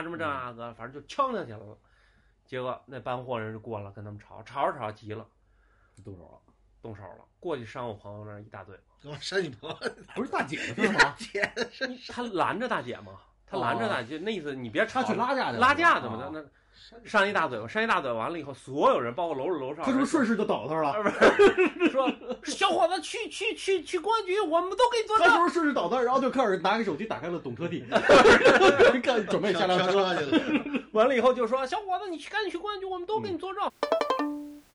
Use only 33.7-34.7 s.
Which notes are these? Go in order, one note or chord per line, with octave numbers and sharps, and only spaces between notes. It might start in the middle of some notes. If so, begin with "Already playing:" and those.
D5
E5
D5
C5
D4